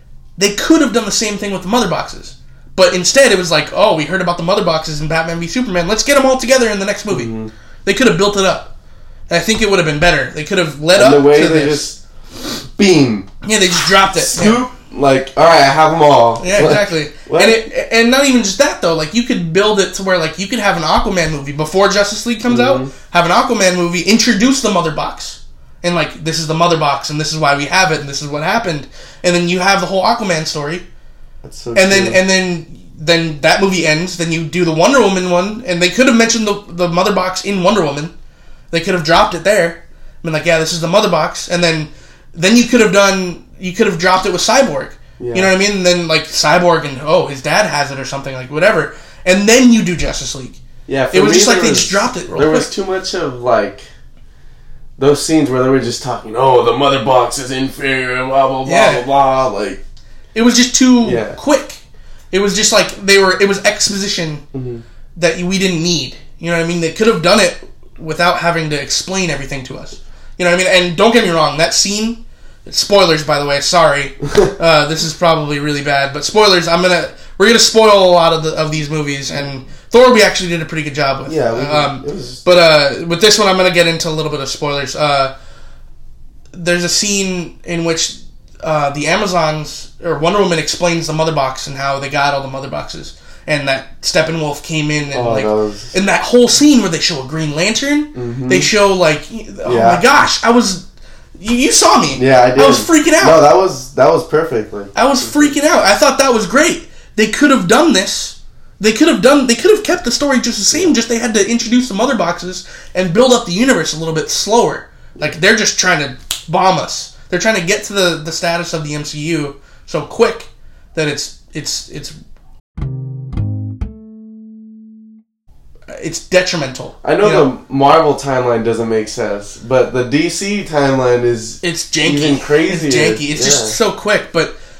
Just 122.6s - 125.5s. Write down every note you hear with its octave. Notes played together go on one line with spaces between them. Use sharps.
C3 D#3
G#2 C4
A3